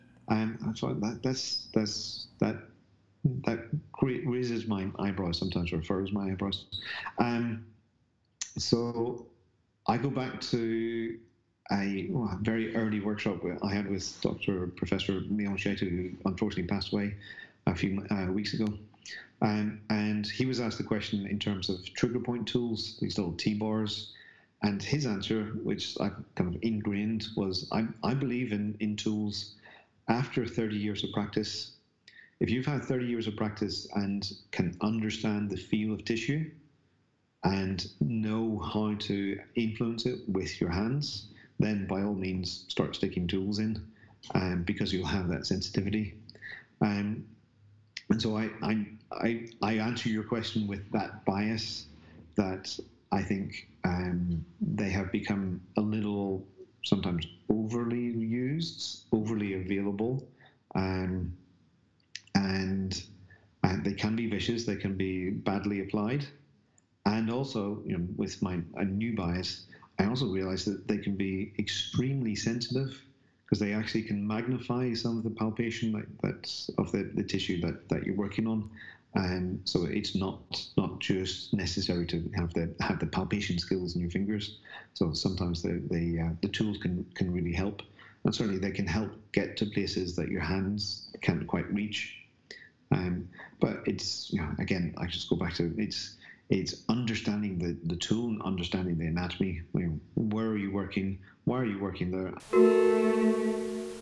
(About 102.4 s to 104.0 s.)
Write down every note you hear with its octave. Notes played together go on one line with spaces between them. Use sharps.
A3 F#4 A#4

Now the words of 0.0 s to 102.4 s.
Um, so that that's that's that that raises my eyebrows sometimes or furrows my eyebrows. Um, so I go back to a, very early workshop I had with Dr. Professor Leon Chaitow, who unfortunately passed away a few uh, weeks ago. Um, and he was asked the question in terms of trigger point tools, these little T bars. And his answer, which I kind of ingrained, was I, I believe in, in tools after 30 years of practice. If you've had 30 years of practice and can understand the feel of tissue and know how to influence it with your hands, then by all means start sticking tools in um, because you'll have that sensitivity. Um, and so I, I, I, I answer your question with that bias that I think um, they have become a little sometimes overly used, overly available, um, and and they can be vicious. They can be badly applied, and also you know with my new bias, I also realize that they can be extremely sensitive because they actually can magnify some of the palpation that, that's of the, the tissue that, that you're working on and so it's not not just necessary to have the have the palpation skills in your fingers. So sometimes the the, uh, the tools can can really help, and certainly they can help get to places that your hands can't quite reach. Um, but it's you know again I just go back to it's it's understanding the, the tool and understanding the anatomy. Where are you working? Why are you working there?